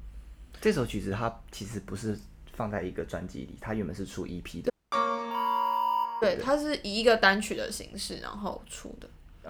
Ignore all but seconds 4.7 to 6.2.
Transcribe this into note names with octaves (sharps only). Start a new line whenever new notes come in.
A#3 C#5 D6
A#5 B5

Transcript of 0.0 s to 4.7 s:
这首曲子它其实不是 放在一个专辑里，它原本是出 EP 的。